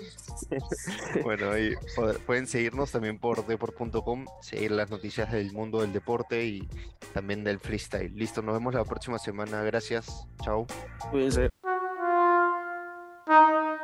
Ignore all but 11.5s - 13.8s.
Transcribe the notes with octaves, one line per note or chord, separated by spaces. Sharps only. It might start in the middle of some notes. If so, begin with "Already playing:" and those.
F#4
F4
D#4